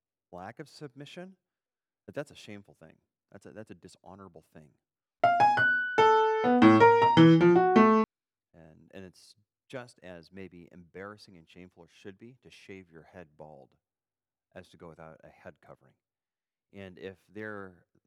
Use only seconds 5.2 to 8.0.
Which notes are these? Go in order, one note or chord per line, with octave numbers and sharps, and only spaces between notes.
F5
G#5
F#6
A4
B3
A2
A#4
A#5
E3
F3
F#4
A3